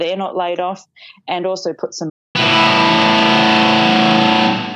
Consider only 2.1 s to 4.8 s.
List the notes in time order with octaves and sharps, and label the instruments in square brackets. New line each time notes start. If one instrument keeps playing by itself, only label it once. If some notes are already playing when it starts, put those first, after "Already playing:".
[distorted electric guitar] A2 B3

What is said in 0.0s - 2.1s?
they're not laid off and also put some